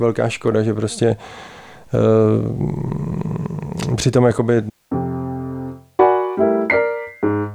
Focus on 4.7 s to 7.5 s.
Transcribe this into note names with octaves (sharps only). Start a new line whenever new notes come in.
F2 C3
F#4 A#4 D5 F#5 G#5 B5
G3 A3 E4 A#4
A#4 D5 B6 C7
G#2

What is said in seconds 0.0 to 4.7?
velká škoda, že prostě uh, přitom jakoby